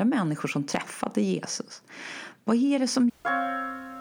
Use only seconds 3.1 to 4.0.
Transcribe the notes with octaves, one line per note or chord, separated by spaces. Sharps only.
C4 C#5 F5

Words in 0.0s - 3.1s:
människor som träffade Jesus. Vad är det som